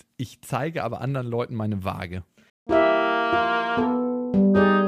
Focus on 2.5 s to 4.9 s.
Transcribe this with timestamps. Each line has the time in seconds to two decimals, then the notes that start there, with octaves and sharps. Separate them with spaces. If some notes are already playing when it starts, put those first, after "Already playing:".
2.69 A#3 E4 G4 E5
3.33 F4
3.77 B3 A4
4.34 G3
4.55 D#4 G4 G#4 D5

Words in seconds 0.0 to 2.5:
ich zeige aber anderen Leuten meine Waage.